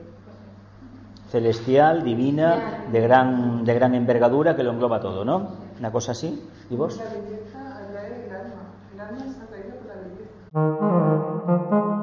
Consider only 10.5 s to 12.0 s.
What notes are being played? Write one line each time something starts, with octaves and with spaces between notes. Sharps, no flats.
D#3
G#3
F3
D#3
F3
G#3